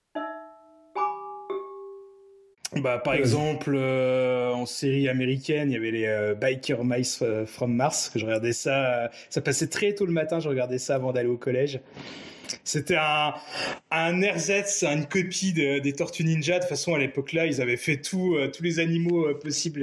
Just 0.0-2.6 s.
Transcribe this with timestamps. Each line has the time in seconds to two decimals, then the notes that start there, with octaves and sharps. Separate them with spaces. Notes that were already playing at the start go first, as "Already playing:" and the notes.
0.15 D#4 E5 E6
0.95 G4 G#5 B5 D6
1.50 G4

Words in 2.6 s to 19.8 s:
Bah, par exemple, euh, en série américaine, il y avait les euh, Biker Mice euh, from Mars, que je regardais ça, euh, ça passait très tôt le matin, je regardais ça avant d'aller au collège. C'était un, un ersatz, une copie de- des Tortues Ninja. De toute façon, à l'époque-là, ils avaient fait tout, euh, tous les animaux euh, possibles